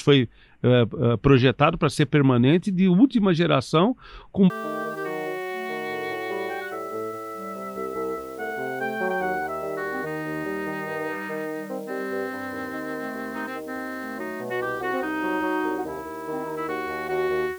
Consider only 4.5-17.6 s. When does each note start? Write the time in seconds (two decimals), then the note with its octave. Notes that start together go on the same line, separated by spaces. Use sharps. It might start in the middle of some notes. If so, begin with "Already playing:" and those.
Already playing: A3 G4
4.64 D#3
4.84 D#3
4.94 G4
5.05 F#3 F#4
5.26 F#3
5.46 A3
5.67 D#3
5.89 A2
6.10 A2
6.29 G3
6.48 G3 G5
6.60 F#5
6.71 A2 E5
6.91 A2
7.13 A2
7.33 G3
7.54 C3
7.76 C2
7.95 C2
8.16 C2
8.37 A3 F#5
8.57 C3
8.79 A3 G5
9.00 F#3
9.09 G5
9.20 D#2 F#5
9.40 D#3
9.47 E5
9.62 G3
9.75 F#4
9.82 D#2
9.92 C4
10.03 D#3 D#4
10.25 D#2
10.44 G3
10.65 D#3
10.86 G2
11.07 G3
11.28 D#3
11.48 G3
11.70 D#3 C4
11.85 G3 C4
12.11 G2
12.32 G2
12.52 D#2
12.72 D#3
12.94 A3
13.14 D#2
13.35 D#2 D#4
13.45 C4
13.56 D#3
13.66 C4
13.76 D#2
13.98 A3
14.18 F#3 D#4
14.39 B2
14.49 F#4
14.60 C2 G4
14.80 C2 F#4
14.93 C4
15.01 C2 D#4
15.22 F#3
15.42 F#3
15.63 C2
15.79 F#4
15.84 D#2 E4
16.05 D#2
16.26 D#3
16.31 C4
16.44 D#2 D#4
16.55 E4
16.67 D#2 F#4
16.88 D#2
17.08 D#2 F#4
17.30 D#2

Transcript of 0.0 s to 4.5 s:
foi é, é projetado para ser permanente, de última geração, com